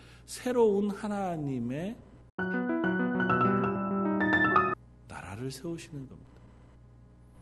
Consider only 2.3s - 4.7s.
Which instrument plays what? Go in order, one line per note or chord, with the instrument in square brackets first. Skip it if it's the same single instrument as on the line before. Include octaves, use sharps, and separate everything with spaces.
[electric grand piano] F#3 [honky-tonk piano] F#6
[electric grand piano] B3
E4
[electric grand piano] F#3 [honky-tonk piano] F#6
[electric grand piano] B3
F#3
[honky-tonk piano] F#6
[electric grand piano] B2 [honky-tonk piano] E6
[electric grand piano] G3 [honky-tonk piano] E6
[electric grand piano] G3 [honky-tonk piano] E6
[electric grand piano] G3
G3
D#4
[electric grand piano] D#4 [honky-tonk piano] A6
[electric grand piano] G3 [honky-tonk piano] A6
[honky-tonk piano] E6
[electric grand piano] F#4 [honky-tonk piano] D#6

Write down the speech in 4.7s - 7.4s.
나라를 세우시는 겁니다.